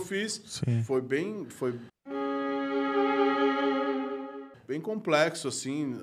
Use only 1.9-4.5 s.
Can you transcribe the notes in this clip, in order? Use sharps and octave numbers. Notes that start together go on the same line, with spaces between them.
C#4 G#4